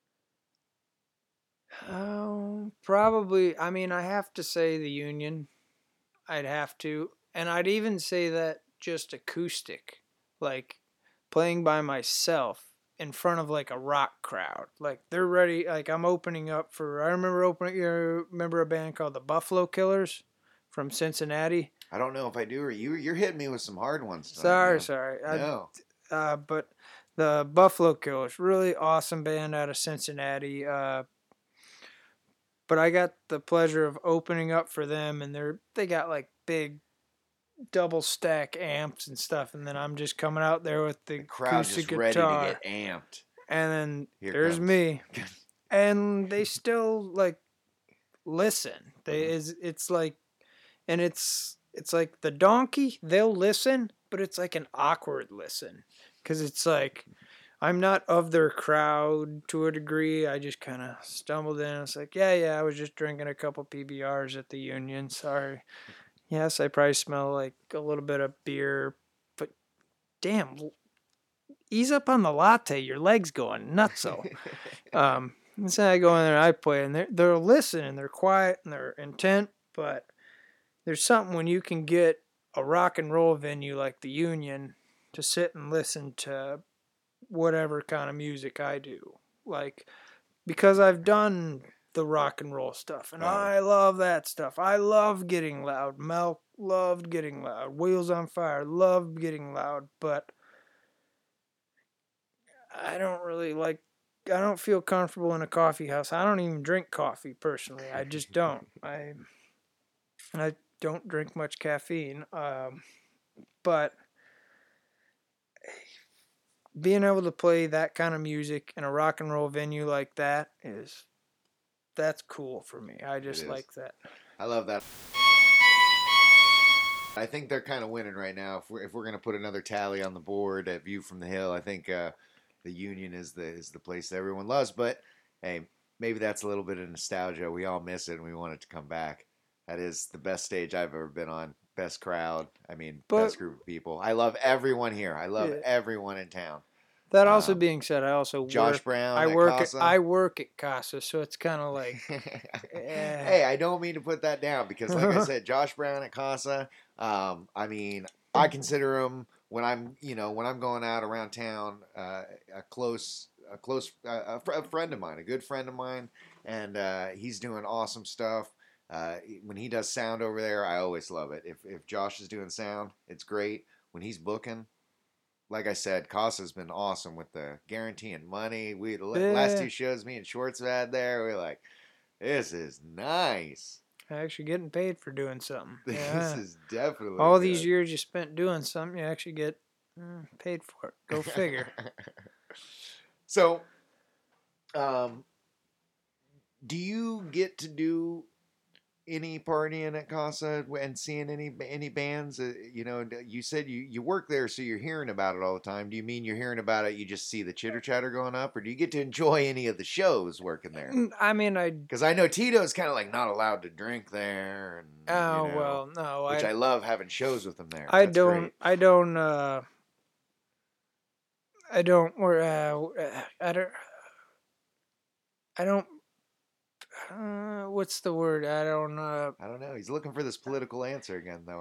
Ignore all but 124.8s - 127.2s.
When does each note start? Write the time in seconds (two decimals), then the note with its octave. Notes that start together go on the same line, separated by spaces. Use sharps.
125.16 C#6
125.61 B5
126.08 C#6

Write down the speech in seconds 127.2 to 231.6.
I think they're kind of winning right now. If we're if we're gonna put another tally on the board at View from the Hill, I think uh, the Union is the is the place that everyone loves. But hey, maybe that's a little bit of nostalgia. We all miss it, and we want it to come back. That is the best stage I've ever been on. Best crowd. I mean, But- best group of people. I love everyone here. I love Yeah. everyone in town. That also Um, being said, I also Josh work, Brown. I at work at, Casa. I work at Casa, so it's kind of like hey, I don't mean to put that down because, like I said, Josh Brown at Casa. Um, I mean, I consider him when I'm, you know, when I'm going out around town, uh, a close, a close, uh, a, fr- a friend of mine, a good friend of mine, and uh, he's doing awesome stuff. Uh, when he does sound over there, I always love it. If if Josh is doing sound, it's great. When he's booking, like I said, Casa's been awesome with the guaranteeing money. We the la- last two shows me and Schwartz had there, we're like, this is nice. actually getting paid for doing something. This Yeah. is definitely All these years you spent doing something, you actually get mm, paid for it. Go figure. so, um, do you get to do any partying at Casa and seeing any any bands? Uh, you know, you said you you work there, so you're hearing about it all the time. Do you mean you're hearing about it? You just see the chitter chatter going up, or do you get to enjoy any of the shows working there? Mm, I mean, I Because I know Tito's kind of like not allowed to drink there, and oh you know, well, no, which I I, love having shows with them there. I That's don't. great. I don't. uh I don't. Or uh, I don't. I don't. Uh, what's the word? I don't. Uh, I don't know. He's looking for this political answer again, though.